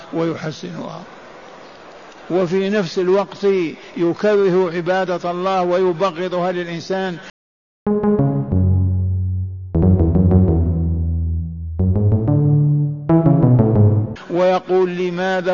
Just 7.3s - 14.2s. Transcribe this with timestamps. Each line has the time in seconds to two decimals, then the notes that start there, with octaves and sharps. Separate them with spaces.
7.87 G#3
8.04 G#3
8.19 C#3
8.52 F#2
9.75 E2
9.82 F#2
10.00 E2
10.15 F#2
10.31 F#2
10.48 E2
11.79 F#2
11.96 G#2
12.12 A2
12.28 D3
13.09 E3
13.26 C#3
13.43 B2
13.59 A2
13.76 G#2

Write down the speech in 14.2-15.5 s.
ويقول لماذا